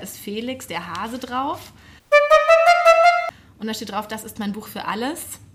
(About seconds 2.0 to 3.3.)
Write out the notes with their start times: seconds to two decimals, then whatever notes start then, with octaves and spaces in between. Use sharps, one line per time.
2.12 D5
2.30 D#5
2.48 E5
2.66 F5
2.85 E5
3.03 F5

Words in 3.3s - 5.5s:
Und da steht drauf, das ist mein Buch für alles.